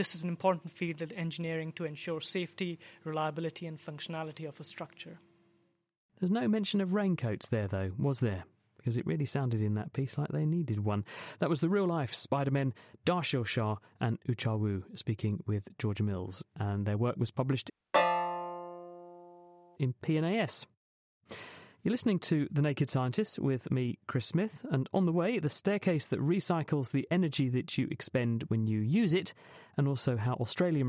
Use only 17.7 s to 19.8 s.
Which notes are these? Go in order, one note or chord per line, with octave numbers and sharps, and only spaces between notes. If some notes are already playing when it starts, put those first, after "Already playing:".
F3 D5 E5